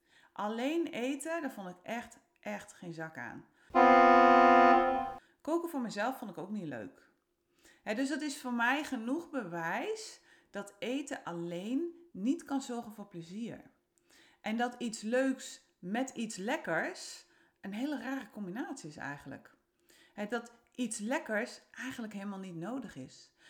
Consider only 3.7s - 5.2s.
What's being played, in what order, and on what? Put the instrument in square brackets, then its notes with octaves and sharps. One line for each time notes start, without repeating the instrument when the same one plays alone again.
[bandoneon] B3 C4 F4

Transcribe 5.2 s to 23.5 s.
Koken voor mezelf vond ik ook niet leuk. dus dat is voor mij genoeg bewijs dat eten alleen niet kan zorgen voor plezier. En dat iets leuks met iets lekkers een hele rare combinatie is eigenlijk. dat iets lekkers eigenlijk helemaal niet nodig is.